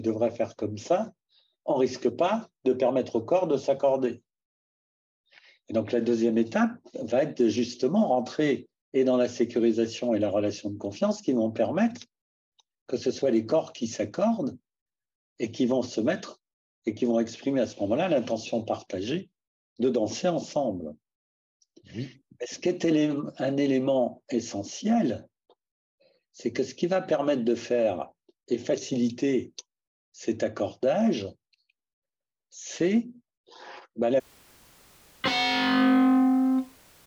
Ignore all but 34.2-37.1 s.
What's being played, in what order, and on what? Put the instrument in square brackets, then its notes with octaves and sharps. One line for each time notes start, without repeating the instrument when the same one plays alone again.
[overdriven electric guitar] C4 F#5